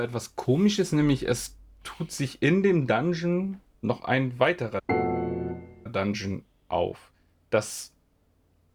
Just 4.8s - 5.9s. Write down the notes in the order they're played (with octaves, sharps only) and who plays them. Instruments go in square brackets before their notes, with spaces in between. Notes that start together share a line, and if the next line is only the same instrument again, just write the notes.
[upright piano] F1 B2 F3 A4 F#5 C7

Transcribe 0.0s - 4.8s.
etwas Komisches, nämlich es tut sich in dem Dungeon noch ein weiterer